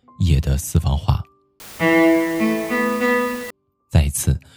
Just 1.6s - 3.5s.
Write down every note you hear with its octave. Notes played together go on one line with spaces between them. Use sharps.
E3
A3
B3
B3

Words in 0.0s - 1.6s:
“夜的私房话”。